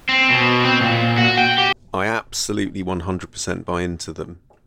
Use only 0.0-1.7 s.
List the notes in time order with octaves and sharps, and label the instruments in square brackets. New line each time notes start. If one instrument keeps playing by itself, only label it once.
[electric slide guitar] C4
B2
C4
A#2
F#4
G5
G4